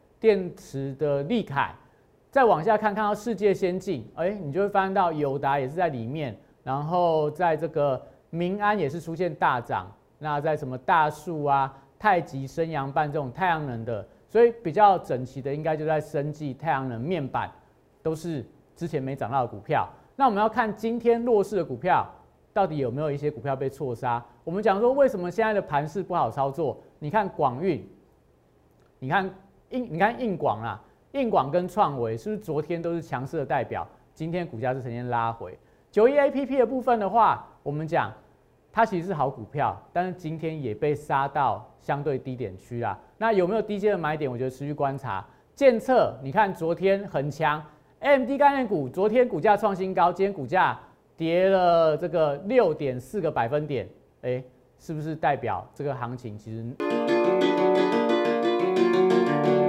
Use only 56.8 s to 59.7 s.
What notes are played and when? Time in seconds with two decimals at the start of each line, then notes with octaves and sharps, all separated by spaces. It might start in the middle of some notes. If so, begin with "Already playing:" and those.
Already playing: D4 F4 G#4
56.90 A#3
57.07 D4 F4 G#4
57.24 F#3
57.41 D4 G#4 B4
57.57 F#3
57.75 D4 G#4 B4
57.92 A#3
58.09 F4 B4
58.25 A#3
58.42 F4 B4
58.59 F#3
58.76 A#3 F4 A#4
58.93 F#3
59.10 A#3 F4 A#4
59.26 D3
59.44 F#3 A#3 D4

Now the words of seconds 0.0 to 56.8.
电池的利凯。再往下看，看到世界先进，哎，你就会发现到友达也是在里面，然后在这个民安也是出现大涨，那在什么大树啊、太极、升阳半这种太阳能的，所以比较整齐的应该就在生技、太阳能面板，都是之前没涨到的股票。那我们要看今天弱势的股票，到底有没有一些股票被错杀？我们讲说为什么现在的盘势不好操作？你看广运，你看硬，你看硬广啦。硬广跟创维是不是昨天都是强势的代表？今天股价是呈现拉回。九一 A P P 的部分的话，我们讲 它其实是好股票，但是今天也被杀到相对低点区啦。那有没有低阶的买点？我觉得持续观察。建测，你看昨天很强，M D 概念股昨天股价创新高，今天股价 跌了这个六点四个百分点，哎，是不是代表这个行情其实